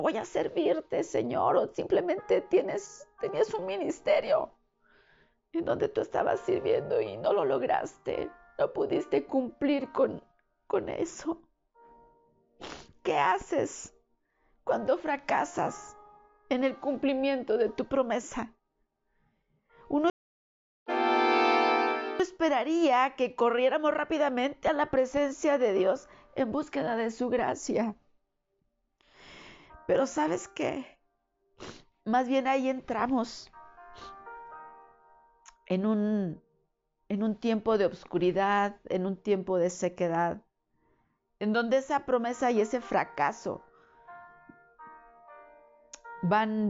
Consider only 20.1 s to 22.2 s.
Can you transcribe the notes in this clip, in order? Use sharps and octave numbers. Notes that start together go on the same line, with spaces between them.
A#3 B3 D#4 F4 G4 A4